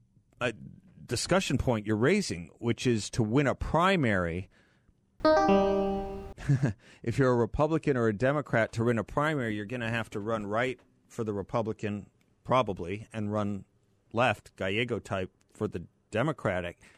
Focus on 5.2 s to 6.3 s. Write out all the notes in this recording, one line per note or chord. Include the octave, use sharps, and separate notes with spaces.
D#4
G4
G3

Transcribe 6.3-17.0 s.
if you're a Republican or a Democrat, to win a primary, you're going to have to run right for the Republican, probably, and run left, Gallego type, for the Democratic,